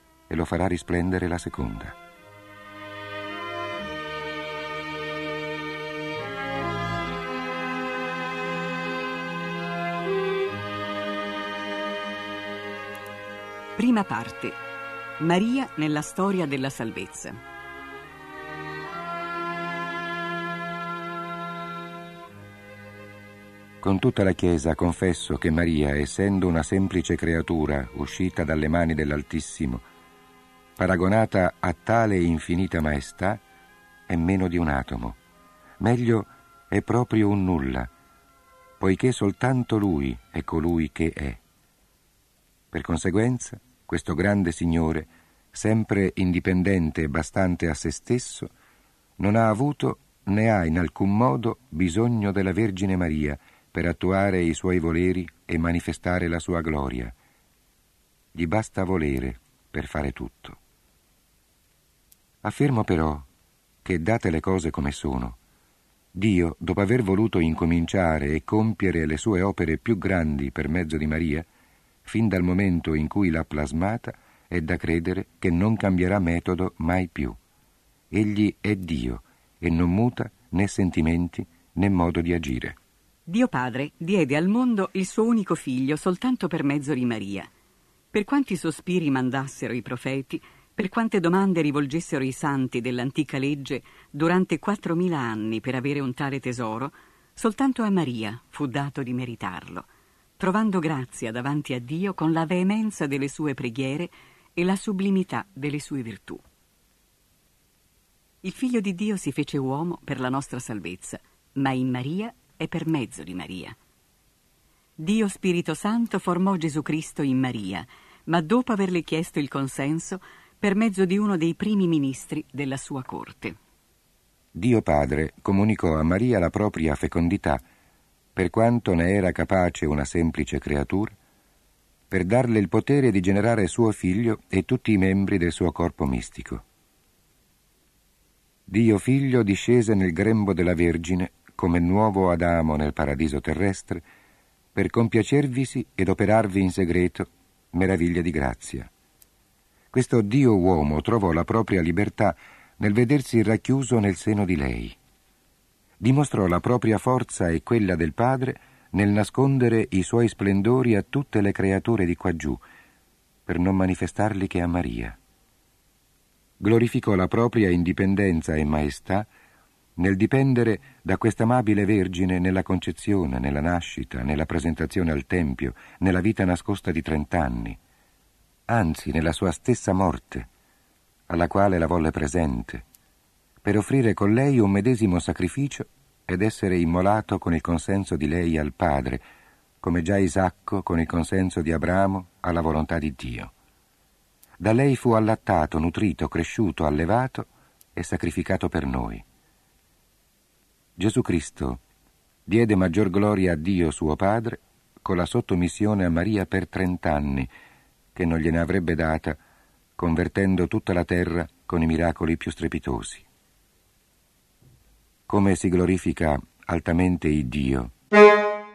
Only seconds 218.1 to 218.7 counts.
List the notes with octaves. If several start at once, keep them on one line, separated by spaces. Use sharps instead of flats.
G#3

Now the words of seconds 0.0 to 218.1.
e lo farà risplendere la seconda. Prima parte. Maria nella storia della salvezza. Con tutta la Chiesa confesso che Maria, essendo una semplice creatura uscita dalle mani dell'Altissimo, paragonata a tale infinita maestà, è meno di un atomo. Meglio è proprio un nulla, poiché soltanto Lui è colui che è. Per conseguenza, questo grande Signore, sempre indipendente e bastante a se stesso, non ha avuto né ha in alcun modo bisogno della Vergine Maria per attuare i suoi voleri e manifestare la sua gloria. Gli basta volere per fare tutto. Affermo però che, date le cose come sono, Dio, dopo aver voluto incominciare e compiere le sue opere più grandi per mezzo di Maria, fin dal momento in cui l'ha plasmata, è da credere che non cambierà metodo mai più. Egli è Dio e non muta né sentimenti né modo di agire. Dio Padre diede al mondo il suo unico figlio soltanto per mezzo di Maria. Per quanti sospiri mandassero i profeti, per quante domande rivolgessero i santi dell'antica legge durante quattromila anni per avere un tale tesoro, soltanto a Maria fu dato di meritarlo, trovando grazia davanti a Dio con la veemenza delle sue preghiere e la sublimità delle sue virtù. Il figlio di Dio si fece uomo per la nostra salvezza, ma in Maria e per mezzo di Maria. Dio Spirito Santo formò Gesù Cristo in Maria, ma dopo averle chiesto il consenso, per mezzo di uno dei primi ministri della sua corte. Dio Padre comunicò a Maria la propria fecondità, per quanto ne era capace una semplice creatura, per darle il potere di generare suo figlio e tutti i membri del suo corpo mistico. Dio figlio discese nel grembo della Vergine come nuovo Adamo nel paradiso terrestre, per compiacervisi ed operarvi in segreto meraviglie di grazia. Questo Dio uomo trovò la propria libertà nel vedersi racchiuso nel seno di lei. Dimostrò la propria forza e quella del Padre nel nascondere i suoi splendori a tutte le creature di quaggiù, per non manifestarli che a Maria. Glorificò la propria indipendenza e maestà nel dipendere da questa amabile Vergine nella concezione, nella nascita, nella presentazione al Tempio, nella vita nascosta di trent'anni anzi nella sua stessa morte, alla quale la volle presente, per offrire con lei un medesimo sacrificio ed essere immolato con il consenso di lei al Padre, come già Isacco con il consenso di Abramo alla volontà di Dio. Da lei fu allattato, nutrito, cresciuto, allevato e sacrificato per noi. Gesù Cristo diede maggior gloria a Dio suo Padre con la sottomissione a Maria per trent'anni, che non gliene avrebbe data, convertendo tutta la terra con i miracoli più strepitosi. Come si glorifica altamente il Dio